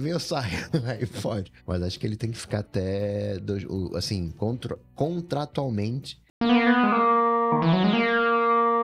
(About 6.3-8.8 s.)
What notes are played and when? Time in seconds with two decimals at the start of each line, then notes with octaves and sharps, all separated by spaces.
6.41 A#3
6.49 B3
6.56 A#3
6.67 B3
6.83 G#3
6.92 A#3
7.52 D#3
7.62 E3
7.73 F#3
7.84 G#3
7.93 A#3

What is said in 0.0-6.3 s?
vem eu saio, aí pode. Mas acho que ele tem que ficar até. dois- assim, contra- contratualmente,